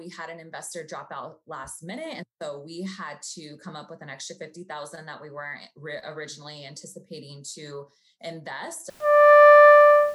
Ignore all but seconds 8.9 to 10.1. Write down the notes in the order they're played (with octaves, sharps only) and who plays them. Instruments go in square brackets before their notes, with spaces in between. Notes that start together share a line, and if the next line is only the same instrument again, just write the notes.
[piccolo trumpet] D5